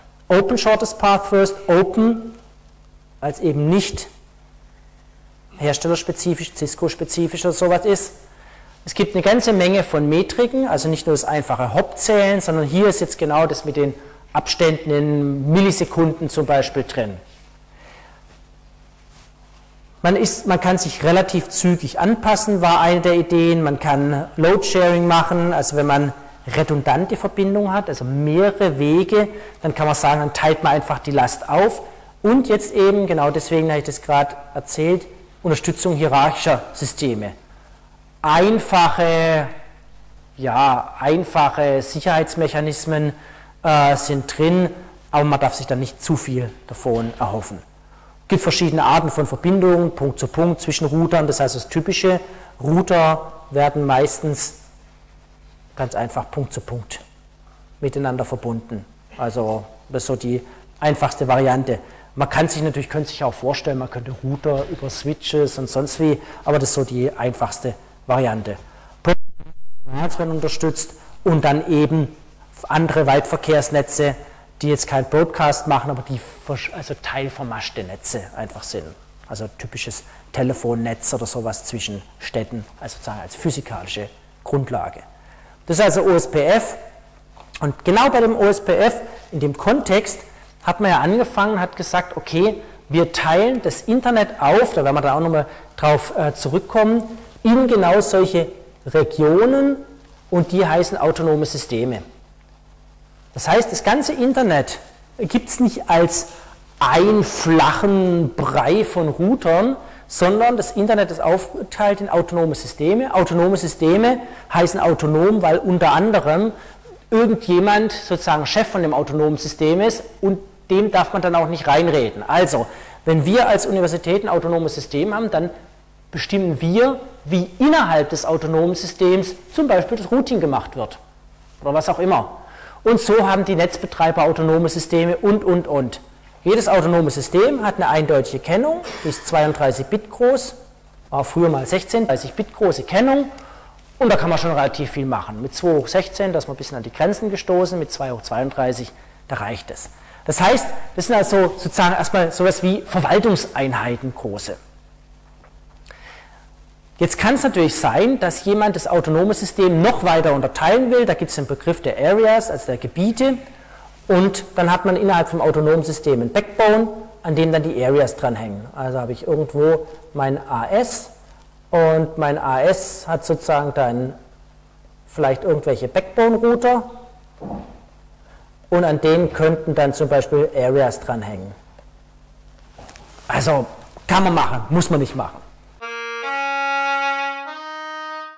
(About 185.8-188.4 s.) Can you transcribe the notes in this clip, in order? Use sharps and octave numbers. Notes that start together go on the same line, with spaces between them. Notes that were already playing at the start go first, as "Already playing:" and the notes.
A#3
C#4
D#4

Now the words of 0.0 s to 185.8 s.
Open Shortest Path First, Open als eben nicht herstellerspezifisch, Cisco-spezifisch oder sowas ist. Es gibt eine ganze Menge von Metriken, also nicht nur das einfache Hop-Zählen, sondern hier ist jetzt genau das mit den Abständen in Millisekunden zum Beispiel drin. Man, ist, man kann sich relativ zügig anpassen, war eine der Ideen. Man kann Load-Sharing machen, also wenn man redundante Verbindungen hat, also mehrere Wege, dann kann man sagen, dann teilt man einfach die Last auf. Und jetzt eben, genau deswegen habe ich das gerade erzählt, Unterstützung hierarchischer Systeme. Einfache, ja, einfache Sicherheitsmechanismen äh, sind drin, aber man darf sich dann nicht zu viel davon erhoffen. Es gibt verschiedene Arten von Verbindungen, Punkt zu Punkt zwischen Routern, das heißt das typische Router werden meistens ganz einfach Punkt zu Punkt miteinander verbunden. Also das ist so die einfachste Variante. Man kann sich natürlich, könnte sich auch vorstellen, man könnte Router über Switches und sonst wie, aber das ist so die einfachste Variante. werden unterstützt und dann eben andere Waldverkehrsnetze, die jetzt kein Broadcast machen, aber die also teilvermaschte Netze einfach sind. Also typisches Telefonnetz oder sowas zwischen Städten, also sozusagen als physikalische Grundlage. Das ist also OSPF. Und genau bei dem OSPF, in dem Kontext, hat man ja angefangen, hat gesagt, okay, wir teilen das Internet auf, da werden wir da auch nochmal drauf äh, zurückkommen, in genau solche Regionen und die heißen autonome Systeme. Das heißt, das ganze Internet gibt es nicht als einen flachen Brei von Routern, sondern das Internet ist aufgeteilt in autonome Systeme. Autonome Systeme heißen autonom, weil unter anderem irgendjemand sozusagen Chef von dem autonomen System ist und dem darf man dann auch nicht reinreden. Also, wenn wir als Universität ein autonomes System haben, dann bestimmen wir, wie innerhalb des autonomen Systems zum Beispiel das Routing gemacht wird oder was auch immer. Und so haben die Netzbetreiber autonome Systeme und, und, und. Jedes autonome System hat eine eindeutige Kennung, ist 32 Bit groß, war früher mal 16, 30 Bit große Kennung und da kann man schon relativ viel machen. Mit 2 hoch 16, da ist man ein bisschen an die Grenzen gestoßen, mit 2 hoch 32, da reicht es. Das heißt, das sind also sozusagen erstmal sowas wie Verwaltungseinheiten große. Jetzt kann es natürlich sein, dass jemand das autonome System noch weiter unterteilen will. Da gibt es den Begriff der Areas, also der Gebiete. Und dann hat man innerhalb vom autonomen System ein Backbone, an dem dann die Areas dranhängen. Also habe ich irgendwo mein AS und mein AS hat sozusagen dann vielleicht irgendwelche Backbone-Router und an denen könnten dann zum Beispiel Areas dranhängen. Also kann man machen, muss man nicht machen.